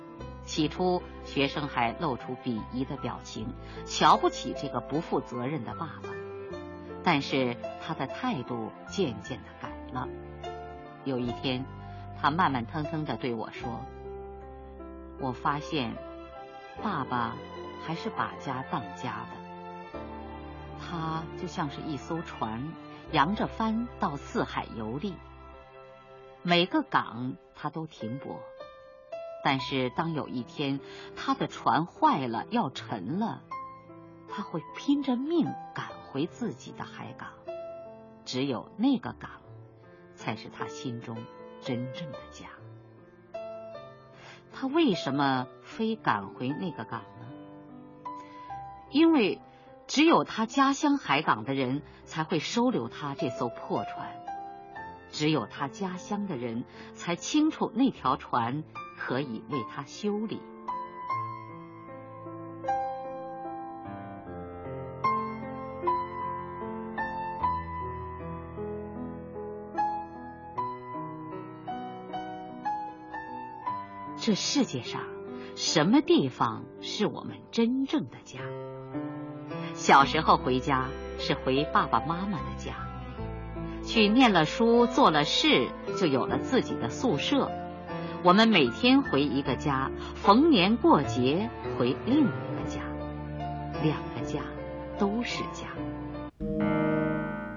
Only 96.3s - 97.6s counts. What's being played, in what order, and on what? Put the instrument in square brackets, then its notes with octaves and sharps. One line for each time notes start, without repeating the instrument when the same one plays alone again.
[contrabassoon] D#3 [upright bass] G#3
[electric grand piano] A#1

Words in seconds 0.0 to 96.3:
起初，学生还露出鄙夷的表情，瞧不起这个不负责任的爸爸。但是他的态度渐渐的改了。有一天，他慢慢腾腾的对我说：“我发现。”爸爸还是把家当家的，他就像是一艘船，扬着帆到四海游历，每个港他都停泊。但是当有一天他的船坏了要沉了，他会拼着命赶回自己的海港。只有那个港，才是他心中真正的家。他为什么非赶回那个港呢？因为只有他家乡海港的人才会收留他这艘破船，只有他家乡的人才清楚那条船可以为他修理。这世界上什么地方是我们真正的家？小时候回家是回爸爸妈妈的家，去念了书、做了事，就有了自己的宿舍。我们每天回一个家，逢年过节回另一个家，两个家都是家。